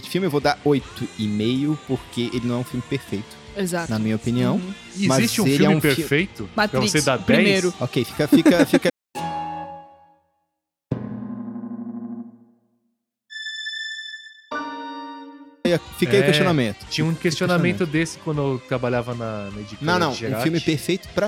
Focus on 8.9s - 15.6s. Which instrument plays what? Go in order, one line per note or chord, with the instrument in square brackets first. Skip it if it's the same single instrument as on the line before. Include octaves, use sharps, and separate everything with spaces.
[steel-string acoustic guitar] E2 E3 D#4 C#5 G#5 A5
[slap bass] A#2 G#3 B3
[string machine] A6
[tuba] C#4 [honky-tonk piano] D4 A#4 [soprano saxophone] A#5 [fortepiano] D6 F#6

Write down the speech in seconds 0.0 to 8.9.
de filme, eu vou dar 8,5, porque ele não é um filme perfeito, Exato. na minha opinião. Uhum. Mas Existe um filme é um fi- perfeito? pra Matrix, você dar 10? primeiro. Ok, fica, fica, fica